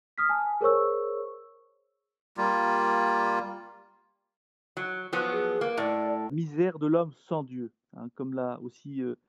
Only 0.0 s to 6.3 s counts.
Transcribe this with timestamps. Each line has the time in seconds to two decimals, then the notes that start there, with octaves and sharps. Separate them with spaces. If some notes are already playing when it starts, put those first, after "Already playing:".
0.18 D#6 F6 B6
0.29 G#5 A5
0.61 G#4 A#4 C5 C#5 C#6 E6
2.37 G3 A#3 F4
4.77 F#3
5.13 F3 F#3 B3
5.32 G#4
5.61 A#3
5.77 A2 D5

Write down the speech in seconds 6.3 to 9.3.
misère de l'homme sans Dieu, hein, comme l'a aussi